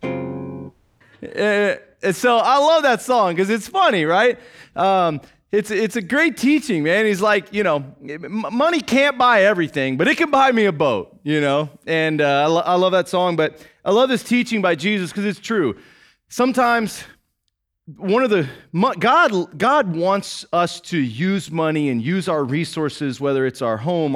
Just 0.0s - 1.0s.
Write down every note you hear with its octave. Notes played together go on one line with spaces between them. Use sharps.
F#2 C#3 G#3 C4 F4